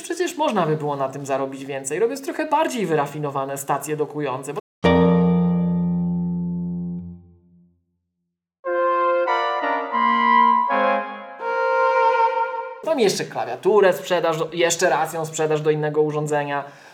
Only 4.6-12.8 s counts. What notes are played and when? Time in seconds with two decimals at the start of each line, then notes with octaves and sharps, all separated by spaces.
4.84 F2 A#4 D5
8.66 F4 C5
9.26 A#4 D5 F5 F#5 A#5 B5
9.60 C#4 D4 A#4 D#5 F5 A#5
9.92 A#3 B5 C6
10.69 G#3 C4 C5 C#5 F5 G#5
11.41 A#4 C5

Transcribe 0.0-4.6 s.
przecież można by było na tym zarobić więcej, robiąc trochę bardziej wyrafinowane stacje dokujące, bo